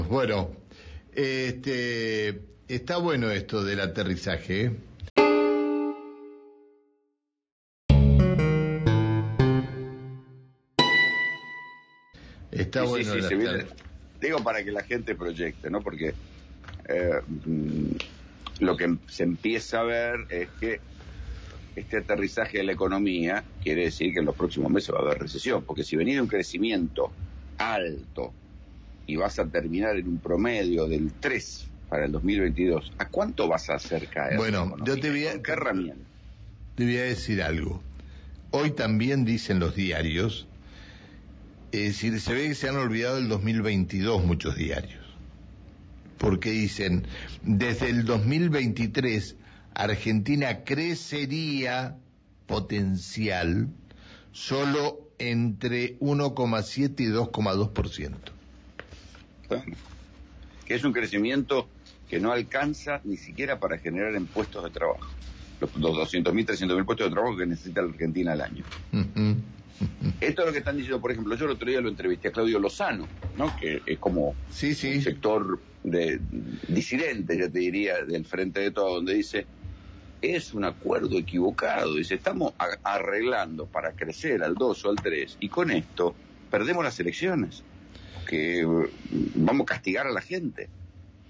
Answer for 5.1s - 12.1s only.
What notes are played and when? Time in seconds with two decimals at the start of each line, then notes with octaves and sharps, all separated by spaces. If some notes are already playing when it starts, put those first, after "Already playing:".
5.18 D4 G#4
7.89 C#2
8.19 F#3
8.38 D#3
8.86 A2
9.39 C3
10.79 B5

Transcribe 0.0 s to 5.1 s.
Bueno, este, está bueno esto del aterrizaje, ¿eh?